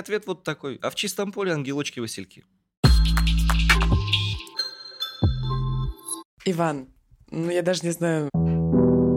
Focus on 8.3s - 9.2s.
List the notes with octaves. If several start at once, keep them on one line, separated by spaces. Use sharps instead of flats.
E2
B2 G3 B3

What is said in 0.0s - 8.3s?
ответ вот такой. А в чистом поле ангелочки-васильки. Иван, ну я даже не знаю